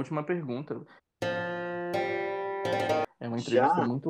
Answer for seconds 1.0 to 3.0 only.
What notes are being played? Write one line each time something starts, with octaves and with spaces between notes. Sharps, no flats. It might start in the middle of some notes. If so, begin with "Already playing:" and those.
F3
G3
F3
G3
F3
D#3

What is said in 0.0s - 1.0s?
última pergunta.